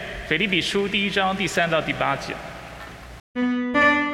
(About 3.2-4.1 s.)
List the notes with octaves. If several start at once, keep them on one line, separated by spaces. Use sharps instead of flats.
B3
D4